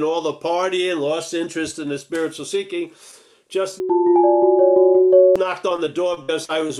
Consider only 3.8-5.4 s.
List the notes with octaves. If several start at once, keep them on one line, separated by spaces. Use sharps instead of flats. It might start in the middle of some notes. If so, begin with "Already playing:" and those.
Already playing: F#4
F4 A5
F4
G#5
D5
F#4
C#5
F#4
F#4
C#5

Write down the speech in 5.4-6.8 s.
knocked on the door because I was